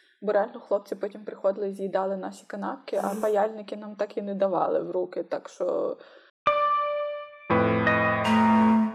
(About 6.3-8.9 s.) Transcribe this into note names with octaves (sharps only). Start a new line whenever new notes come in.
D5 D6
F2 A2 B4
D#5
A3 A#5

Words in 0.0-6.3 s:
бо реально хлопці потім приходили і з'їдали наші канапки, а паяльники нам так і не давали в руки. Так що